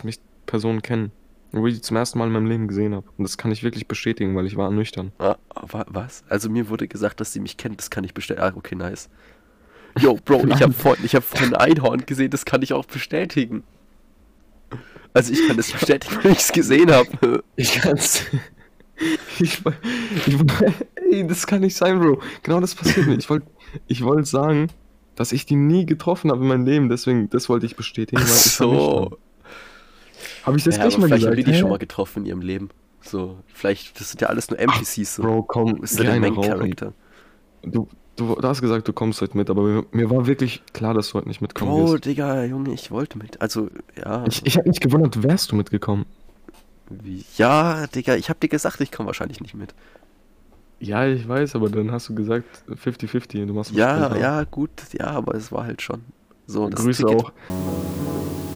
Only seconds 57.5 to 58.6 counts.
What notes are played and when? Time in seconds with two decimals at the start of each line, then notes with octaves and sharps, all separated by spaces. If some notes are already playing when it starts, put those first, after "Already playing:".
Already playing: F#2 F#3
57.59 D3
57.67 E2 E3
57.91 E3
57.99 D3
58.05 E2 E3
58.16 F#2 F#3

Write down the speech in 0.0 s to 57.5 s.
mich Personen kennen. Wo ich die zum ersten Mal in meinem Leben gesehen habe. Und das kann ich wirklich bestätigen, weil ich war nüchtern. Ah, wa- was? Also mir wurde gesagt, dass sie mich kennt, das kann ich bestätigen. Ah, okay, nice. Yo, Bro, ich habe vorhin, ich hab vorhin ein Einhorn gesehen, das kann ich auch bestätigen. Also ich kann das bestätigen, wenn ich es gesehen habe. Ich kann's. Ich, ich, ey, das kann nicht sein, Bro. Genau das passiert mir. Ich wollte ich wollt sagen, dass ich die nie getroffen habe in meinem Leben, deswegen, das wollte ich bestätigen. Ach weil so. Habe ich das Ja, gleich mal vielleicht gesagt? haben die die schon mal getroffen in ihrem Leben. So, vielleicht, das sind ja alles nur NPCs. So. Bro, komm, ist der Main. Character. Du, du, du hast gesagt, du kommst heute mit, aber mir, mir war wirklich klar, dass du heute nicht mitkommen Oh, wirst. Digga, Junge, ich wollte mit. Also, ja. Ich, ich habe mich gewundert, wärst du mitgekommen? Wie- Ja, Digga, ich hab dir gesagt, ich komme wahrscheinlich nicht mit. Ja, ich weiß, aber dann hast du gesagt 50-50 du machst Ja, spontan. ja, gut, ja, aber es war halt schon so. Das Grüße Ticket- auch.